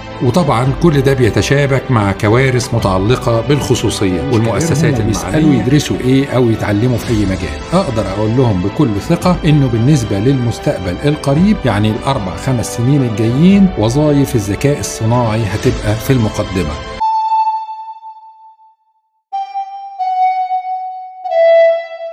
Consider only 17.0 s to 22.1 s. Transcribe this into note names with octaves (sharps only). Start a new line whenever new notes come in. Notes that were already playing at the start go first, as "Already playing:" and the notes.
Already playing: A5
G5
F#5
F#5
E5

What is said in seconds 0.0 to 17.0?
وطبعا كل ده بيتشابك مع كوارث متعلقة بالخصوصية والمؤسسات اللي بيسألوا يدرسوا إيه أو يتعلموا في أي مجال. أقدر أقول لهم بكل ثقة إنه بالنسبة للمستقبل القريب يعني الأربع خمس سنين الجايين وظائف الذكاء الصناعي هتبقى في المقدمة.